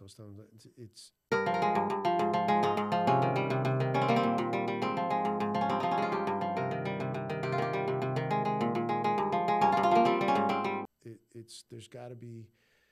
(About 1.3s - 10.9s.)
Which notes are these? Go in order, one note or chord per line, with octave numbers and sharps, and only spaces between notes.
G2 A#4
F3
A#4
G#3
G2
G2
F3
G#2
F3
G#3
G#2 D#4
G#2
F3
C3 C#4
D#3
G3
C3
C3
D#3
G3 C#4
C4
G3 A#3
C4
A#2
A#2
G3
G3
G#2 C4
F3
G#3
G#2
G#2
F3
C#4
G2 C4
F3 D#4
C#4
G#3 F4
G2 G4
G2
F3
C3 A#4
D#3
G3
C3
C3
D#3
C3 G4
F4
D#3 G4
G3
C3
C3
D#3
G#3
G#3
A#2
A#2
G#3
G#3
G2
F3
G#3
G2 C#4
G2 F4
F4
F3 A#3
G3 C4
G3
C#4
G#2
G#2 C4
G3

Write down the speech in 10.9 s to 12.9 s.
it, it's there's got to be